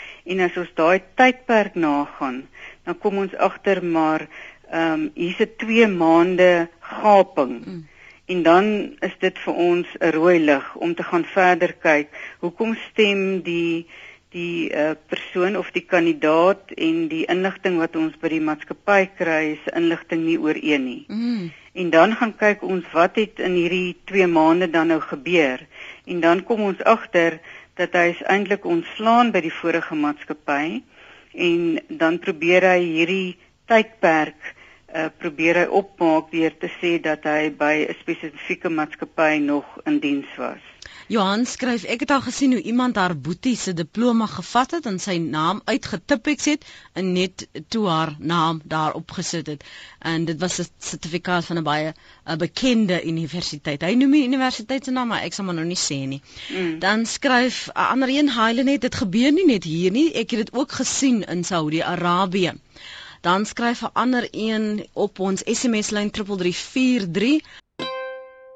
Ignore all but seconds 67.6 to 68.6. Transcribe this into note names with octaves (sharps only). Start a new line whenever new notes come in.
C5 G5